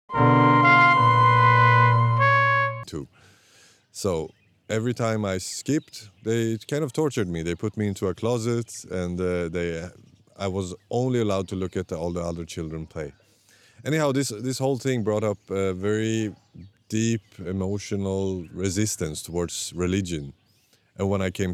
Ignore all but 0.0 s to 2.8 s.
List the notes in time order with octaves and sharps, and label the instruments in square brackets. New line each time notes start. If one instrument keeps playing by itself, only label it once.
[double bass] B2 D3 [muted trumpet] A#4 [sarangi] C6
[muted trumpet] F5
[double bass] A#2 [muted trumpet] B4
[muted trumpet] C#5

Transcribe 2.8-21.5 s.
to. So every time I skipped, they kind of tortured me. They put me into a closet, and uh, they I was only allowed to look at all the other children play. Anyhow, this this whole thing brought up a very deep emotional resistance towards religion. And when I came